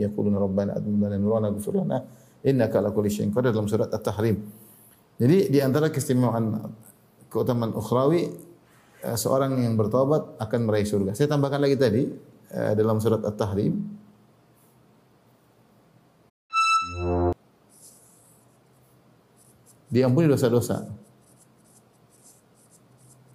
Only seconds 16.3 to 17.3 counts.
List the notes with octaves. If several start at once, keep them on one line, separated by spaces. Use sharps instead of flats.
E6
F2